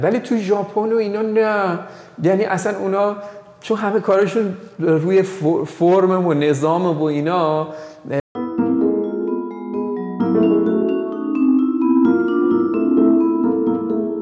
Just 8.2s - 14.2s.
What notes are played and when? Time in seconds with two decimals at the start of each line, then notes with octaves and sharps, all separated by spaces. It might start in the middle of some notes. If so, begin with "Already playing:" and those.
8.35 B3 E4
8.58 A#3 C4
8.81 G#3 A4
9.04 F4
9.28 B3
9.51 G#3
9.73 G#3 B3
9.97 F#3
10.20 A#3 E4
10.35 A3
10.43 C#4
10.50 G#3
10.66 A3 F#4
10.89 C#4
11.12 D#4
11.35 C4
11.59 E4
11.82 B3
12.05 A#3 F4
12.28 D4
12.42 B3
12.51 A#3 E4
12.74 A3 C4
12.97 A3 E4
13.20 B3
13.44 A#3 A4
13.67 A#3 E4
13.90 A3 G#4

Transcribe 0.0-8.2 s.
ولی تو ژاپن و اینا نه. یعنی اصلا اونا چون همه کارشون روی فرم و نظام و اینا